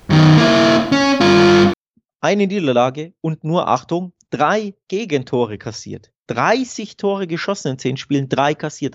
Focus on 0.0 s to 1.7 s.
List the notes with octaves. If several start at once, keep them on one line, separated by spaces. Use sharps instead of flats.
F#2 D#3
A#3 E4
C#4
G2 F4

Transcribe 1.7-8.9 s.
eine Niederlage und nur, Achtung, drei Gegentore kassiert. 30 Tore geschossen in zehn Spielen, drei kassiert.